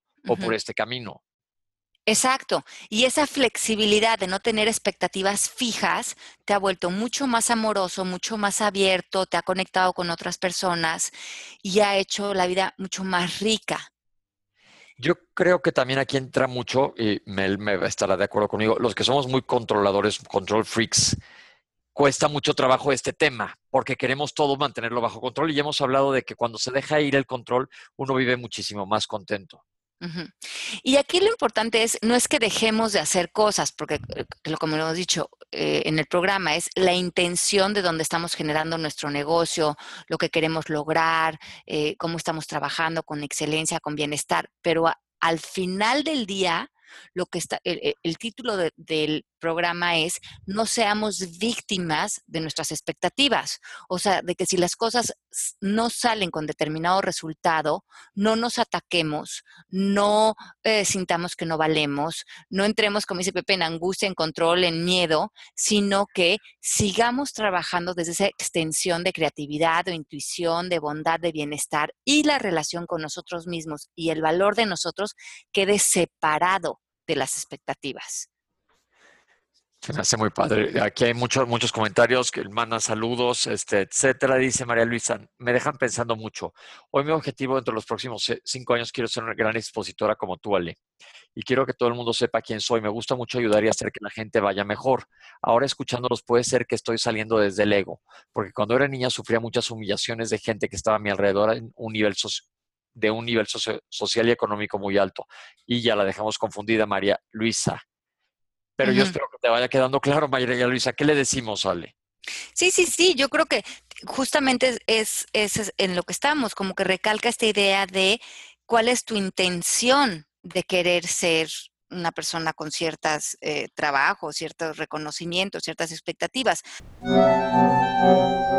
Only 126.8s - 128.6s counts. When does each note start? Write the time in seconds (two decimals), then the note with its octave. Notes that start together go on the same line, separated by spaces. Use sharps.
127.03 C3 F#3 B3 F#5
127.15 E5
127.26 A5
127.38 G5
127.49 C3 F#3 B3 A5
127.65 A5
127.80 G5
127.96 C3 F#3 B3 G5
128.43 C3 F#3